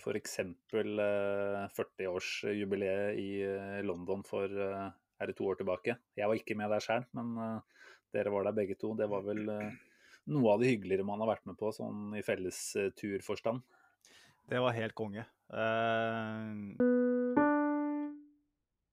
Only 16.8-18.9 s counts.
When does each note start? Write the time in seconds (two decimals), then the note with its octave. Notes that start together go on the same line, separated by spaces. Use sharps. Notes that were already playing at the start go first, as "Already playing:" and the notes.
Already playing: B3
17.37 D4